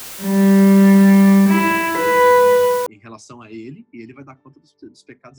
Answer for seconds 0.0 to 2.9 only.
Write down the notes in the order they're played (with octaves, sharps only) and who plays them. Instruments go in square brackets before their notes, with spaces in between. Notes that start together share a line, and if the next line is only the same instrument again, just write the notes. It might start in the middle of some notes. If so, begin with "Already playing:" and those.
[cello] G3
E4
B4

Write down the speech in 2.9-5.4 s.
em relação a ele, e ele vai dar conta dos, dos pecados